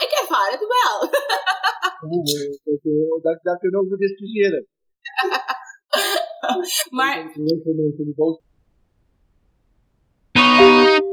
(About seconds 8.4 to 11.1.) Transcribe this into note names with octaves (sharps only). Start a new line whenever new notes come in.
B3 D#4 B4 C#5
G4 F5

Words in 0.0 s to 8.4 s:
ik ervaar het wel. Eh, Daar, daar kunnen we over discussiëren. maar Ik veel mensen die boos